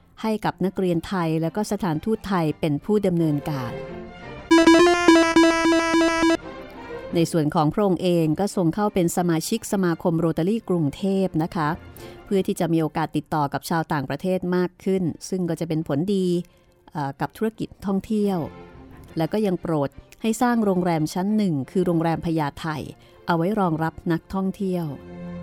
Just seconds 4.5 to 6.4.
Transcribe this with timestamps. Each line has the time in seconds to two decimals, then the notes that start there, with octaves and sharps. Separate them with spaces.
4.51 E4
4.67 E4
4.79 F4
5.08 E4
5.36 E4